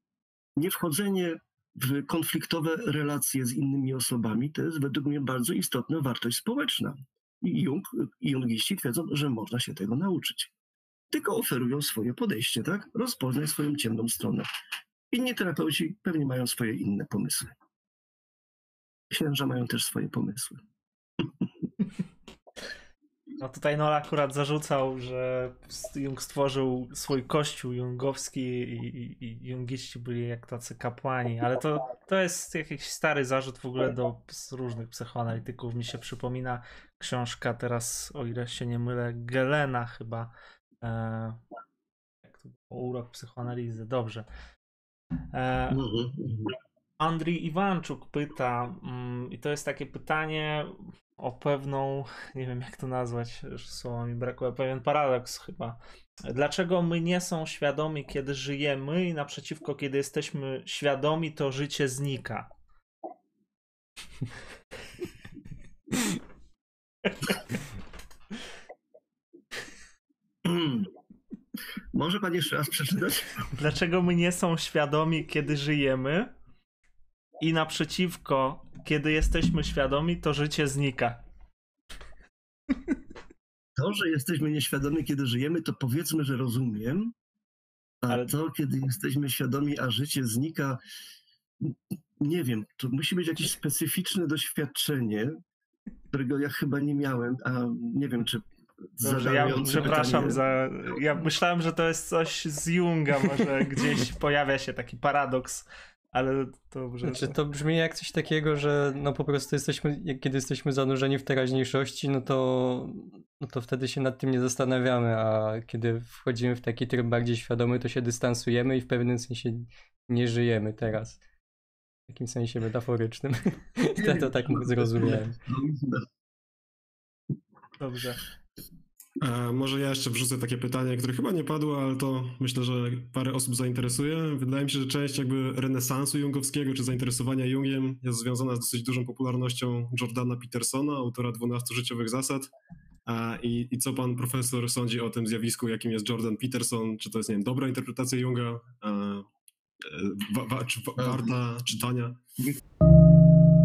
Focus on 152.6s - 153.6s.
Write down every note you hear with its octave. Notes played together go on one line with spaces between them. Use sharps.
C#2 C#3 E3 D#5